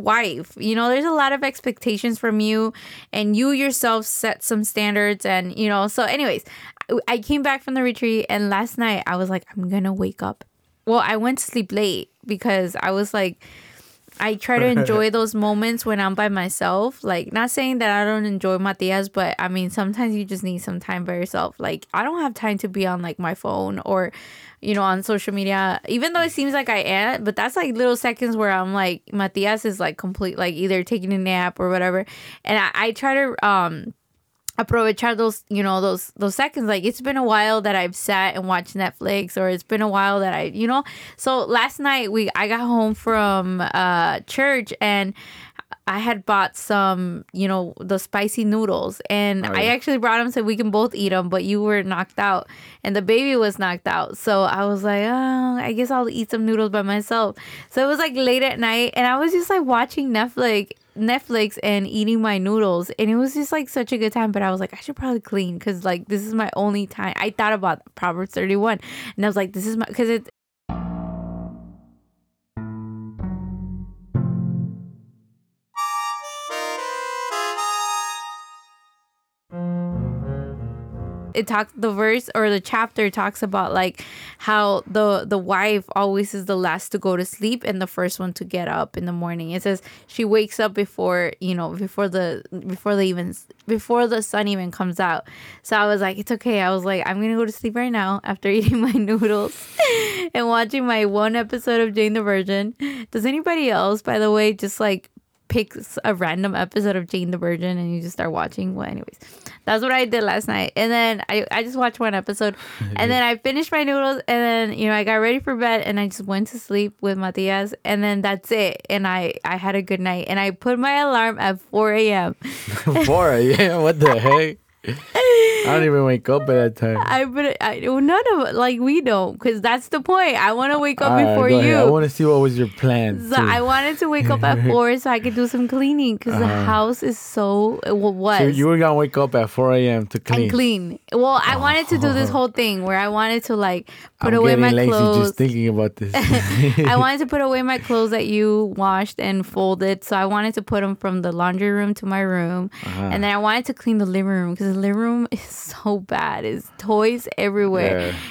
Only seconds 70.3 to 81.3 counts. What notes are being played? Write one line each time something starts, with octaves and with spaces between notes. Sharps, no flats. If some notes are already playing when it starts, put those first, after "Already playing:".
A#1 G2
A2
F1 F#3
A2 C3 F3 A3
G#5 A#5 D6
D5
D#4 F4 A#4
B4 C5
F4 G#4 E5
G#5 A#5 D#6
F3
D2 B2
C#3
A#2
A#1 F2